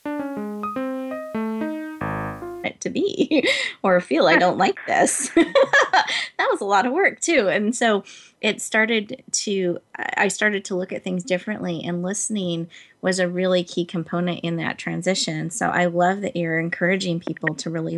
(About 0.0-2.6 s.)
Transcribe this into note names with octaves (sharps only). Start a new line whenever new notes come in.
D4
C#4
G#3
D#6
C4
D#5
A3
D#4
G#1
F4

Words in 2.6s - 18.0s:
it to be or feel I don't like this. that was a lot of work too. And so it started to I started to look at things differently and listening was a really key component in that transition. So I love that you're encouraging people to really